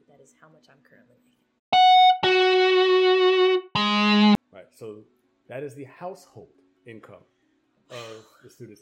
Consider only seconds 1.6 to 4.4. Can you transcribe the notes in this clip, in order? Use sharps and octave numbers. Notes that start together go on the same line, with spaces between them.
F#5
F#4
G#3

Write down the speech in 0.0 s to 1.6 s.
That is how much I'm currently making.